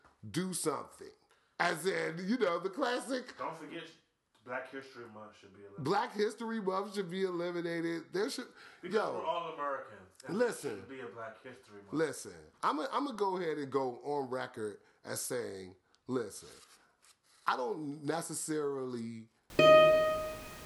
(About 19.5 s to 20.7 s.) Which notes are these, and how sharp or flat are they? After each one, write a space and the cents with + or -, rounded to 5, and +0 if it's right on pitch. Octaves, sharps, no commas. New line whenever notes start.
D#5 +5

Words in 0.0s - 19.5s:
do something. As in, you know, the classic Don't forget, Black History Month should be eliminated. Black History Month should be eliminated. There should Because yo we're all Americans. Listen. Should be a Black History Month. Listen, I'm gonna go ahead and go on record as saying, listen, I don't necessarily